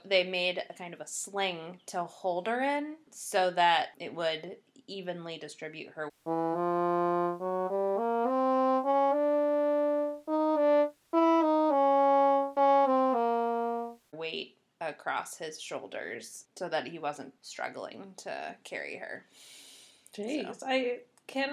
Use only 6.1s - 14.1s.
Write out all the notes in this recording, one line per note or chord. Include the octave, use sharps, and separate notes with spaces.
E3
F3
F#3
G3
A#3
C4
C#4
D4
D#4
D4
E4
D#4
C#4
C#4
C4
A#3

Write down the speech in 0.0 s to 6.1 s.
they made a kind of a sling to hold her in so that it would evenly distribute her